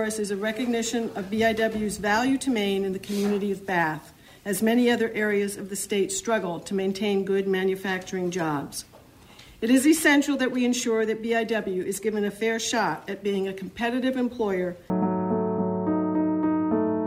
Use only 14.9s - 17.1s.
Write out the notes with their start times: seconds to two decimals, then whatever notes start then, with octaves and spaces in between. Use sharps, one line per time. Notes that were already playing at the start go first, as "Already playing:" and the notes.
Already playing: F#3 A3 D#4
15.02 F#3
15.30 A3
15.58 F#3
15.87 D#4
16.15 D#4
16.43 D#4
16.71 A3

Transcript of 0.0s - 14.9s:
us is a recognition of BIW's value to Maine and the community of Bath, as many other areas of the state struggle to maintain good manufacturing jobs. It is essential that we ensure that BIW is given a fair shot at being a competitive employer